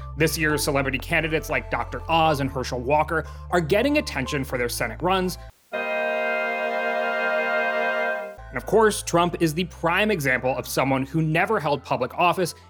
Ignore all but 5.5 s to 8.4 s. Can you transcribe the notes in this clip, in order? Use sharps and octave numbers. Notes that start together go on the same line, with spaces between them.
G3 A#3 C5 D#5 F5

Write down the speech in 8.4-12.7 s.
And of course, Trump is the prime example of someone who never held public office